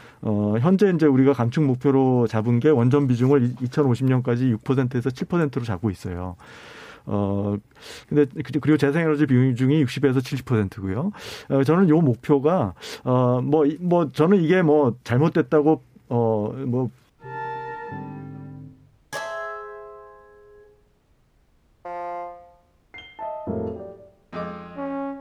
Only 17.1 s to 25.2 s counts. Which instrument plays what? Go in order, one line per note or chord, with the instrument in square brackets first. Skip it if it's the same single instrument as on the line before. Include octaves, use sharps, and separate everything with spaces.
[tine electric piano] C3 G4 [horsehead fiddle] A#4 A5
[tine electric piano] G#2 D3 C4 [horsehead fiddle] G3
[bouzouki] G#4 C5 D5 E5
[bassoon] F3
[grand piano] C7 G7
D#5 E5 A5
F2 A2 F#3 G3 A3 A#3
G4 D5
[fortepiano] F2 G#3 D6
[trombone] C#4